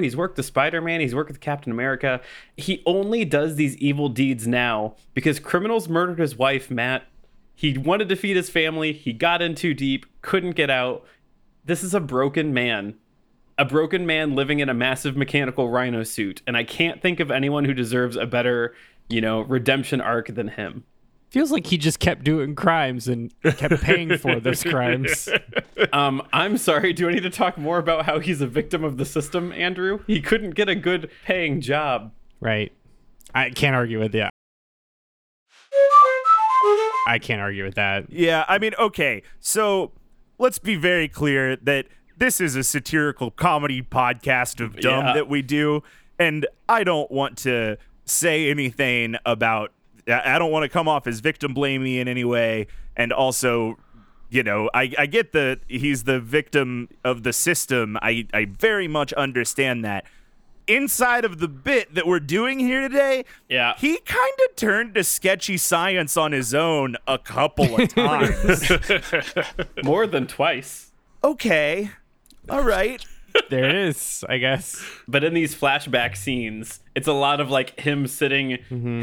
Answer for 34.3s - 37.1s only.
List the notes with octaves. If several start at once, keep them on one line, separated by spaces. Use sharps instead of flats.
C#5
D6
C5
E6
A5
C6
G#4
A4
C6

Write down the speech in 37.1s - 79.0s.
I can't argue with that. Yeah, I mean, okay. So let's be very clear that this is a satirical comedy podcast of dumb Yeah. that we do. And I don't want to say anything about, I I don't want to come off as victim blamey in any way. And also, you know, I, I get that he's the victim of the system. I, I very much understand that. Inside of the bit that we're doing here today, Yeah. he kind of turned to sketchy science on his own a couple of times. more than twice okay. All right. There it is, I guess. but in these flashback scenes it's a lot of like him sitting mm-hmm.